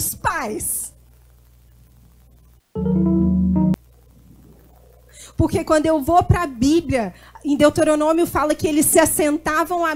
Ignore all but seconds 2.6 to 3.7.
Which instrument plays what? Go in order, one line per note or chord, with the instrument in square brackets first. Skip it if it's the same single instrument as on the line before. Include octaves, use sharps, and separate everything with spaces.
[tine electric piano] D#2 D#3 F#3 A4
A#4
E4
E4
D#2 D#3 F#3
D#3 F#3 D#4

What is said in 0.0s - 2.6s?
os pais.